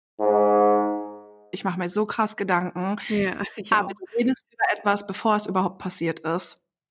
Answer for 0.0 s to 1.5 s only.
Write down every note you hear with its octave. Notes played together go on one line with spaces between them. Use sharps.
G#2